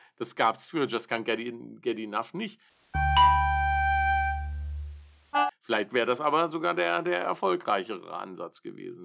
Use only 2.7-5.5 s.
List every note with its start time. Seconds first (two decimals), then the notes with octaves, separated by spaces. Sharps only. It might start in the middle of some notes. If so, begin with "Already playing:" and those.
2.95 D2 G5
3.17 B5
5.35 D4 F#5 G#5